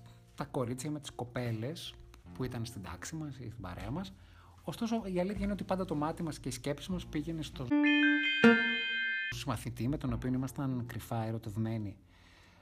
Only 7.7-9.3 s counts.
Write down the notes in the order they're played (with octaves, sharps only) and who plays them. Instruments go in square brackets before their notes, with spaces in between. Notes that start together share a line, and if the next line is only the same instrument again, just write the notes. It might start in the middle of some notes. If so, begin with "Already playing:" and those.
Already playing: [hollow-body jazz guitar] D4
[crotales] A6 C7 D#7 G7
G6
C7 D#7 G7
[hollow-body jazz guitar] A#3 [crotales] A6